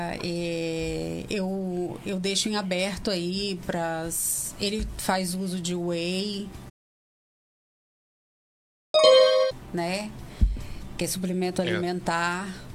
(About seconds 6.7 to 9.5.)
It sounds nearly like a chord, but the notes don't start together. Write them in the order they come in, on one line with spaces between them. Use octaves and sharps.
D#5 C#6 C5